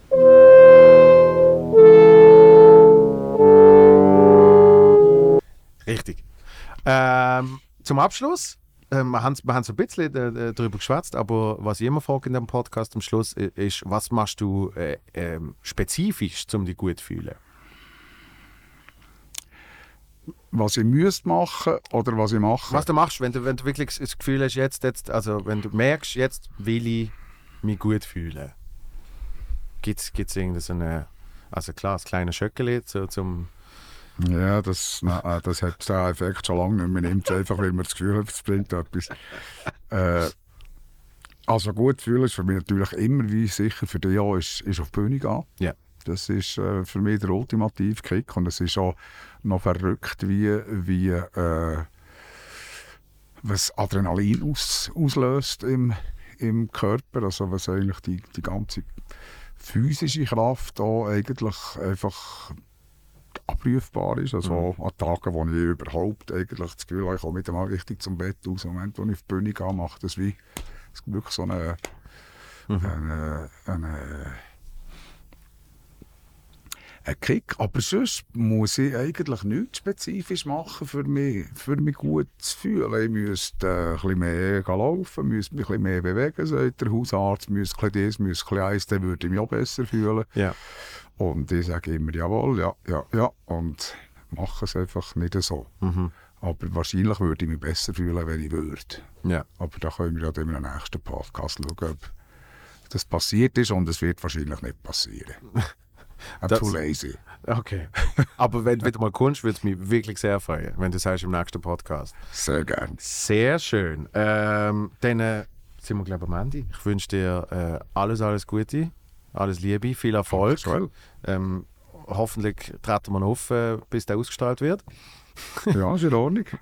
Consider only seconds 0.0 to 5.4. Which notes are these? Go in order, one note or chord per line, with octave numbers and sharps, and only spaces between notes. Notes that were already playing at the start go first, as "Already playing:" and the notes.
E2 B2 C5
C#2 C#3 E3 A4
G2 D3 A4
G#4
D#2 C#3 E3